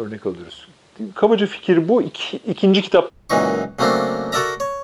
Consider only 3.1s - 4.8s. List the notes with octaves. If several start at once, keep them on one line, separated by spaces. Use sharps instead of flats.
C#2 F#2 A#2 E3 D#4 C#6
C#3 F#3 A3 A#3 C4 D4
F#4 A4 A#4 D5 E5 A#5
C#5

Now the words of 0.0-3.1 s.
örnek alıyoruz. Kabaca fikir bu. İki, ikinci kitap